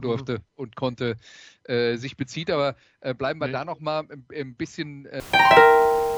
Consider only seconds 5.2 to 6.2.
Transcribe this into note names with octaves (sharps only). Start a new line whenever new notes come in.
G5
A#5
C6
E5
A#4